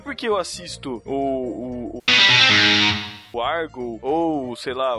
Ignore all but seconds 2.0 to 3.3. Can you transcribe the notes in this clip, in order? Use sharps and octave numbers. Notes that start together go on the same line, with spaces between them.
B2
G3
B2
C4
G#2